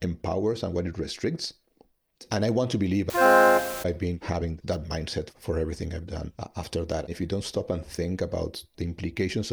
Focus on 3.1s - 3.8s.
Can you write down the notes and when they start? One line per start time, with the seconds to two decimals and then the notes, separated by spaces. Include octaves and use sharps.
3.14 F4
3.17 C5
3.21 C4
3.24 G#3